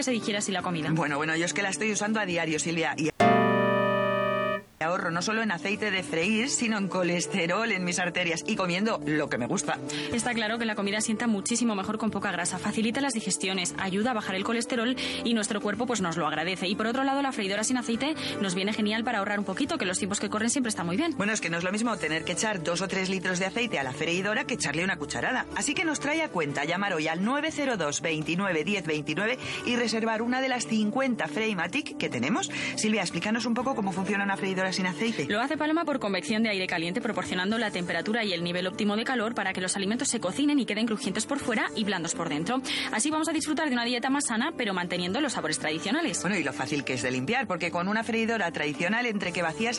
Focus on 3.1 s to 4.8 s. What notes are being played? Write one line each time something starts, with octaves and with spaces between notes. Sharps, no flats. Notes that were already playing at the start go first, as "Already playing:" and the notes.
B2 G3 A3 D5 D#5 F5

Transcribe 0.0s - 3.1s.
se digiere así la comida. Bueno, bueno, yo es que la estoy usando a diario, Silvia, y